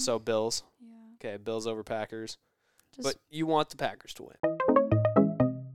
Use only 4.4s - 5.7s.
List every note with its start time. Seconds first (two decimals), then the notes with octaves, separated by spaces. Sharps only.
4.43 E3 D#5
4.60 C5
4.68 A3 C4 D#4
4.76 C#5
4.92 A2 D#5
5.05 D#5
5.16 E3 G#3 C#4 E5
5.40 C3 D#5